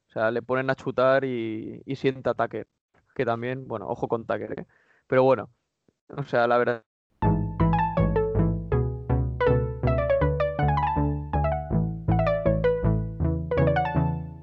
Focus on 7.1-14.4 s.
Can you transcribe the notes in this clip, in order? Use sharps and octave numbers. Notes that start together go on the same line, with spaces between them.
A1 G#2 E3 A5
A1 G#2 E3 B5
G#5
A5
A1 G#2 E3 C#5
A4
A1 G#2 E3
C#2 B2 G#4
C#2 B2
B4
C#2 B2 A4
C#2 B2 E5
D5
C#5
D2 D3 B4
D5
D2 D3 F#5
G#5
B5
G#5
A5
D2 D3
D2 D3 G#5
E5
F#5
A1 A2 E3
A1 A2 E3 F#5
E5
D5
A1 A2 E3 C#5
B4
A1 A2 E3
E2 C#3 E3
B4
E2 C#3 E3 C#5
D5
F#5
A5
E2 C#3 E3